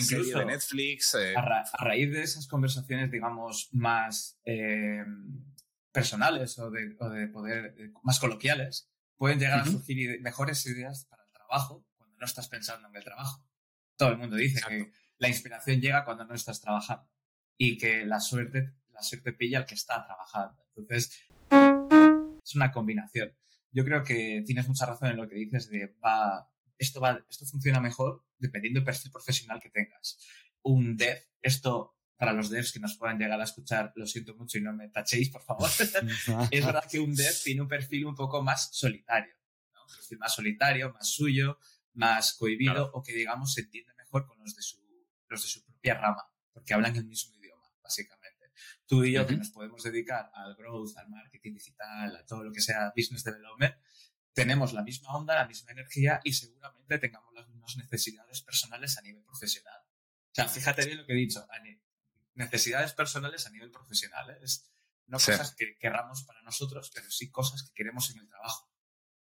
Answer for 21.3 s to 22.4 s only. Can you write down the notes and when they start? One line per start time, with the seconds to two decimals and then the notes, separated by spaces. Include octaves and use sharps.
21.52 C#4
21.91 D#4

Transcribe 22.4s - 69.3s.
es una combinación. Yo creo que tienes mucha razón en lo que dices de va, esto, va, esto funciona mejor dependiendo del perfil profesional que tengas. Un dev, esto para los devs que nos puedan llegar a escuchar, lo siento mucho y no me tachéis, por favor. es verdad que un dev tiene un perfil un poco más solitario, ¿no? Un perfil más solitario, más suyo, más cohibido o que digamos se entiende mejor con los de su, los de su propia rama, porque hablan el mismo idioma, básicamente. Tú y yo que nos podemos dedicar al growth, al marketing digital, a todo lo que sea business development, tenemos la misma onda, la misma energía y seguramente tengamos las mismas necesidades personales a nivel profesional. O sea, fíjate bien lo que he dicho, necesidades personales a nivel profesional. ¿eh? Es, no cosas que querramos para nosotros, pero sí cosas que queremos en el trabajo.